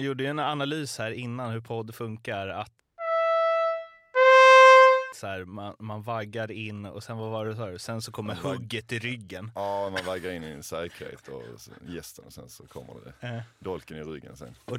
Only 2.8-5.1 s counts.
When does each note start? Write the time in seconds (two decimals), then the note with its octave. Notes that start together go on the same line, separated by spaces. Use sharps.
3.00 E5
4.17 C5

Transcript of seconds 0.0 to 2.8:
gjorde ju en analys här innan hur podd funkar. Att